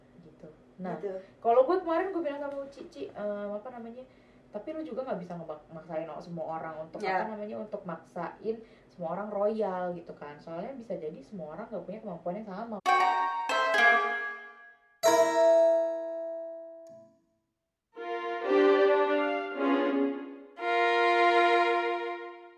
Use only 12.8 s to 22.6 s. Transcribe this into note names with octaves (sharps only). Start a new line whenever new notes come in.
F#4 G5
A#5
C5 E5
A#3 G#4
E4 A#4 E5
F4 A#4
D4 G4 C5 D5
D4
F5
B3 C#4 D4 F4 G#4
F4 A#4